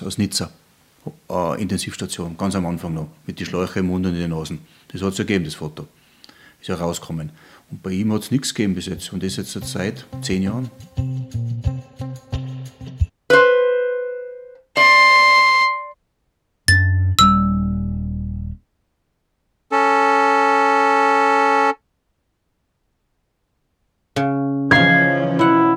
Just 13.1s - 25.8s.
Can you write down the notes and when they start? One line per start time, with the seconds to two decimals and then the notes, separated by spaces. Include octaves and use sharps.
13.30 B4 C5
14.77 D5 C6
16.68 F#2 D4 A6
17.19 D#1 G3 C#4 E6
19.72 C#4 A4
24.16 C#3
24.71 C#3 E3 F3 C#4 D#4 F4 G#6 C7
25.39 B2 E4 F#5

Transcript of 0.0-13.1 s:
aus Nizza. Äh, Intensivstation, ganz am Anfang noch, mit den Schläuchen im Mund und in den Nasen. Das hat es ja gegeben, das Foto. Ist ja rausgekommen. Und bei ihm hat es nichts gegeben bis jetzt. Und das jetzt seit zehn Jahren.